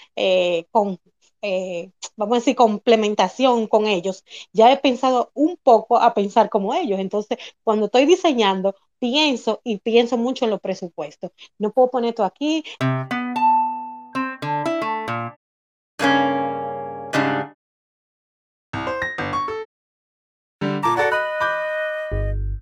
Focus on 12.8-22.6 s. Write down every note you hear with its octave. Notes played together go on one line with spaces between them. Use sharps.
C3
B3
A5
C4
D3
E4
A3
A#2
G2 C#3 A#3 C#4
G#2 C#3 G3 D4
C2
C5
A#6
G1
C#6
A4
D3 G3
A#2 A5 A#5 D6
F#4 A4 D5 F#5
D#5 B5 F#6
B5 D6 G6
G1